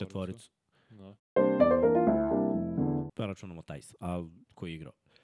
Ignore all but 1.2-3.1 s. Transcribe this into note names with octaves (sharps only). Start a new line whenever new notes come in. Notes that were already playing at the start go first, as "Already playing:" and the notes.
C3 G3 A#3 D4 C5
E2 D5
C5
E3 A#3 D4 A#4
F4
D2 E4
C3 G3 A#3 D4
F1
E2 D3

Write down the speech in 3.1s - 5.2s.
pa računamo Tajs, a koji je igrao.